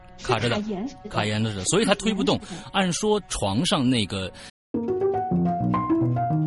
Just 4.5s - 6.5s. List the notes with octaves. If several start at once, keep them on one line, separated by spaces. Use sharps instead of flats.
A#3
F#4
G4
F#5
F2
F5
B1
C6
E4
B2
F5
D#3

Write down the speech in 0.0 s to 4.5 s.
卡着的，卡严的是，所以他推不动。按说床上那个